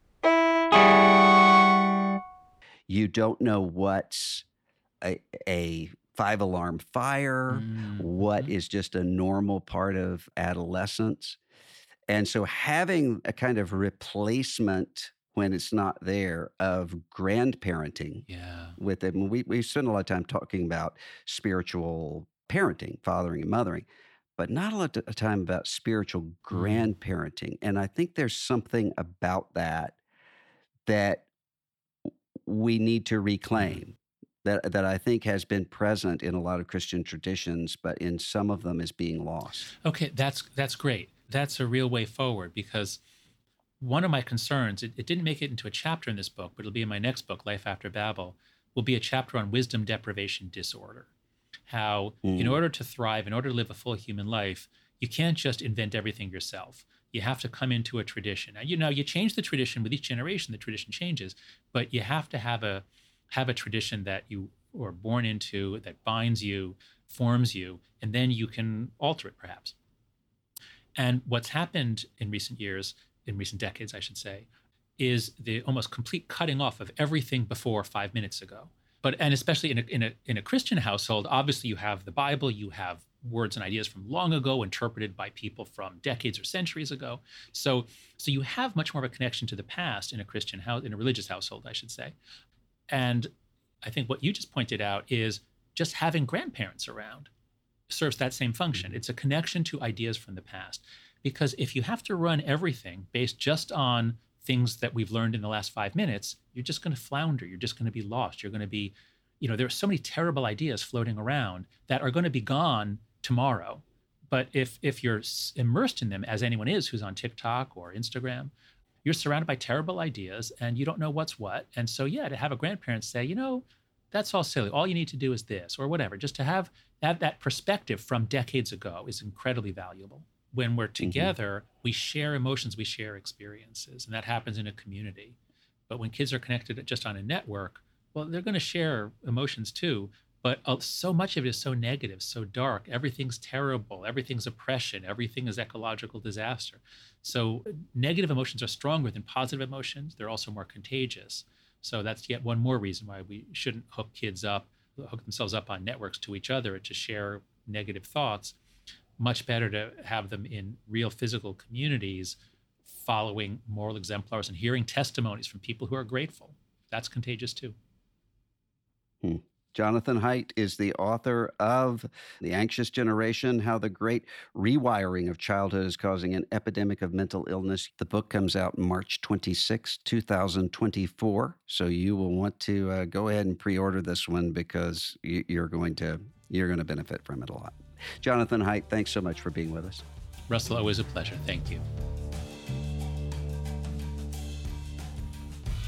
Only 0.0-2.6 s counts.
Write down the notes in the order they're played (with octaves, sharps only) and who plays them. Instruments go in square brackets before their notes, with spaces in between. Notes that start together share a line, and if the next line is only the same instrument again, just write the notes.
[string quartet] E4
[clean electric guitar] G3 E4 G#4 [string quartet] F#5 C#6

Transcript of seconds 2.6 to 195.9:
you don't know what's a, a five alarm fire mm-hmm. is just a normal part of adolescence and so having a kind of replacement when it's not there of grandparenting Yeah. with them. We we spend a lot of time talking about spiritual parenting, fathering and mothering, but not a lot of time about spiritual grandparenting. And I think there's something about that that we need to reclaim. That, that I think has been present in a lot of Christian traditions, but in some of them is being lost. Okay, that's that's great. That's a real way forward because one of my concerns, it, it didn't make it into a chapter in this book, but it'll be in my next book, Life After Babel, will be a chapter on wisdom deprivation disorder. How, in Mm. order to thrive, in order to live a full human life, you can't just invent everything yourself. You have to come into a tradition. Now, you know, you change the tradition with each generation, the tradition changes, but you have to have a have a tradition that you were born into that binds you, forms you, and then you can alter it perhaps. And what's happened in recent years, in recent decades, I should say, is the almost complete cutting off of everything before five minutes ago. But and especially in a, in a in a Christian household, obviously you have the Bible, you have words and ideas from long ago interpreted by people from decades or centuries ago. So so you have much more of a connection to the past in a Christian house, in a religious household, I should say. And I think what you just pointed out is just having grandparents around serves that same function. It's a connection to ideas from the past. Because if you have to run everything based just on things that we've learned in the last five minutes, you're just going to flounder. You're just going to be lost. You're going to be, you know, there are so many terrible ideas floating around that are going to be gone tomorrow. But if if you're immersed in them, as anyone is who's on TikTok or Instagram, you're surrounded by terrible ideas and you don't know what's what. And so, yeah, to have a grandparent say, you know, that's all silly. All you need to do is this or whatever. Just to have have that perspective from decades ago is incredibly valuable. When we're mm-hmm. together, we share emotions, we share experiences, and that happens in a community. But when kids are connected just on a network, well, they're going to share emotions too. But uh, so much of it is so negative, so dark. Everything's terrible. Everything's oppression. Everything is ecological disaster. So negative emotions are stronger than positive emotions. They're also more contagious. So that's yet one more reason why we shouldn't hook kids up, hook themselves up on networks to each other to share negative thoughts. Much better to have them in real physical communities, following moral exemplars and hearing testimonies from people who are grateful. That's contagious too. Jonathan Haidt is the author of The Anxious Generation How the Great Rewiring of Childhood is Causing an Epidemic of Mental Illness. The book comes out March 26, 2024. So you will want to uh, go ahead and pre order this one because you, you're going to. You're going to benefit from it a lot. Jonathan Haidt, thanks so much for being with us. Russell, always a pleasure. Thank you.